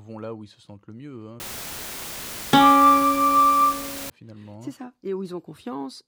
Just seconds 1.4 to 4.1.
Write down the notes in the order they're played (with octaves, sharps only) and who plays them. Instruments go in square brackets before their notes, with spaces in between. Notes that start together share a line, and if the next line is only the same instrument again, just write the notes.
[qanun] C#4 [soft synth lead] D6